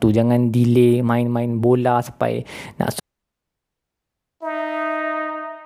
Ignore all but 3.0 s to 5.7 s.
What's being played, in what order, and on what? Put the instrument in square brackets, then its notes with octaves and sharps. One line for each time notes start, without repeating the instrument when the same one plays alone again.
[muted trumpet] D#4 [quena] E5